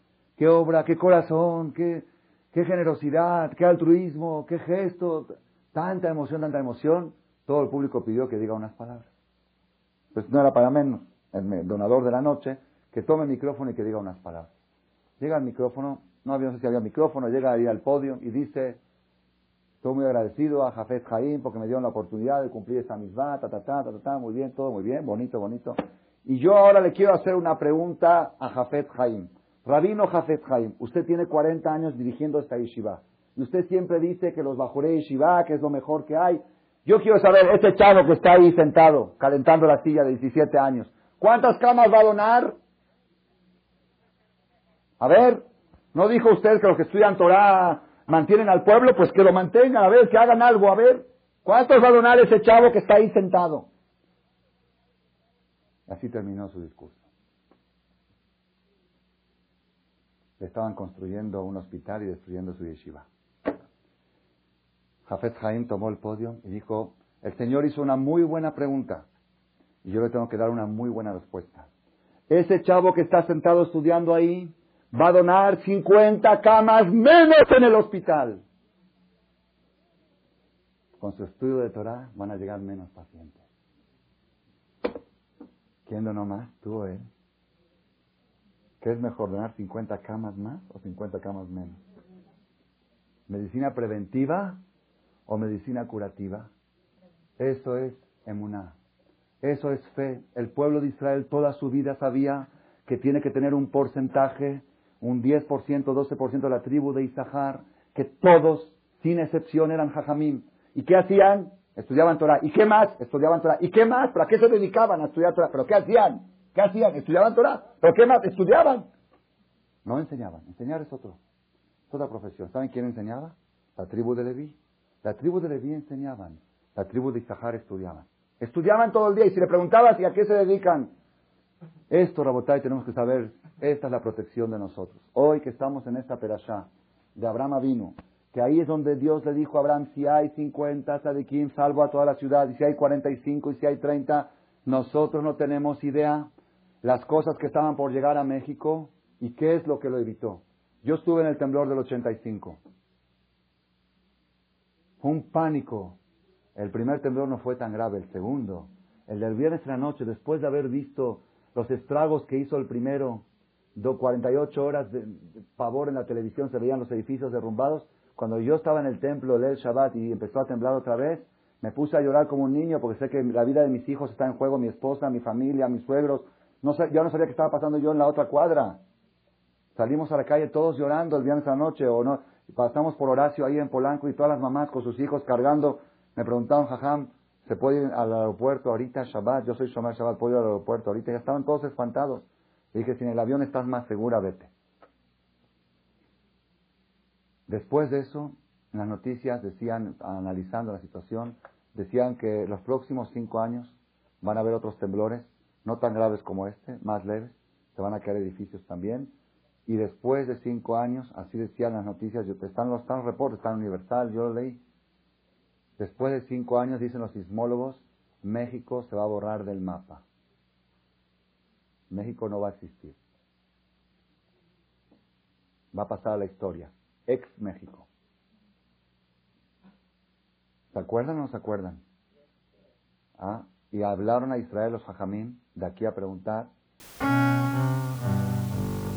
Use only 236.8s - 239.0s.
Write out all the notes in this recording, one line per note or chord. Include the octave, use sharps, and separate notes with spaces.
B2 C#4
C3
G2 B2
G1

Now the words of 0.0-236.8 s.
Qué obra, qué corazón, qué, qué generosidad, qué altruismo, qué gesto, tanta emoción, tanta emoción. Todo el público pidió que diga unas palabras. Pues no era para menos, el donador de la noche, que tome el micrófono y que diga unas palabras. Llega al micrófono, no había, no sé si había micrófono, llega ahí al podio y dice, Estoy muy agradecido a Jafet Jaim porque me dieron la oportunidad de cumplir esa misma, ta, ta, ta, ta, ta, muy bien, todo muy bien, bonito, bonito. Y yo ahora le quiero hacer una pregunta a Jafet Jaim. Rabino Jafet Jaim, usted tiene 40 años dirigiendo esta yeshiva. Y usted siempre dice que los bajuré yeshiva, que es lo mejor que hay. Yo quiero saber, este chavo que está ahí sentado, calentando la silla de 17 años, ¿cuántas camas va a donar? A ver, ¿no dijo usted que los que estudian Torah mantienen al pueblo, pues que lo mantengan, a ver, que hagan algo, a ver, ¿cuántos va a donar ese chavo que está ahí sentado? Así terminó su discurso. Le estaban construyendo un hospital y destruyendo su yeshiva. Jafet Haim tomó el podio y dijo, el Señor hizo una muy buena pregunta y yo le tengo que dar una muy buena respuesta. Ese chavo que está sentado estudiando ahí, va a donar 50 camas menos en el hospital. Con su estudio de Torah van a llegar menos pacientes. ¿Quién donó más? ¿Tú o él? ¿Qué es mejor, donar 50 camas más o 50 camas menos? ¿Medicina preventiva o medicina curativa? Eso es emuná. Eso es fe. El pueblo de Israel toda su vida sabía que tiene que tener un porcentaje un 10%, 12% de la tribu de Isahar, que todos, sin excepción, eran jajamim. ¿Y qué hacían? Estudiaban Torah. ¿Y qué más? Estudiaban Torah. ¿Y qué más? ¿Para qué se dedicaban a estudiar Torah? ¿Pero qué hacían? ¿Qué hacían? ¿Estudiaban Torah? ¿Pero qué más? ¿Estudiaban? No enseñaban. Enseñar es otro. Otra profesión. ¿Saben quién enseñaba? La tribu de Leví. La tribu de Leví enseñaban. La tribu de Isahar estudiaban. Estudiaban todo el día y si le preguntabas ¿y a qué se dedican? Esto, Rabotay, tenemos que saber, esta es la protección de nosotros. Hoy que estamos en esta perashá de Abraham vino, que ahí es donde Dios le dijo a Abraham, si hay 50 quién salvo a toda la ciudad, y si hay 45 y si hay 30, nosotros no tenemos idea las cosas que estaban por llegar a México y qué es lo que lo evitó. Yo estuve en el temblor del 85. Fue un pánico. El primer temblor no fue tan grave, el segundo, el del viernes en la noche, después de haber visto los estragos que hizo el primero, do 48 horas de, pavor en la televisión, se veían los edificios derrumbados. Cuando yo estaba en el templo, el Shabbat, y empezó a temblar otra vez, me puse a llorar como un niño porque sé que la vida de mis hijos está en juego, mi esposa, mi familia, mis suegros. No sé, yo no sabía qué estaba pasando yo en la otra cuadra. Salimos a la calle todos llorando el viernes a la noche, o no, pasamos por Horacio ahí en Polanco y todas las mamás con sus hijos cargando. Me preguntaban, jajam, ¿Se puede ir al aeropuerto ahorita, Shabbat? Yo soy Shomer Shabbat, ¿puedo ir al aeropuerto ahorita? Ya estaban todos espantados. Le dije, si en el avión estás más segura, vete. Después de eso, en las noticias decían, analizando la situación, decían que los próximos cinco años van a haber otros temblores, no tan graves como este, más leves, se van a caer edificios también, y después de cinco años, así decían las noticias, están los, están reportes, están Universal, yo lo leí, Después de cinco años, dicen los sismólogos, México se va a borrar del mapa. México no va a existir. Va a pasar a la historia. Ex México. ¿Se acuerdan o no se acuerdan? ¿Ah? Y hablaron a Israel los hajamim de aquí a preguntar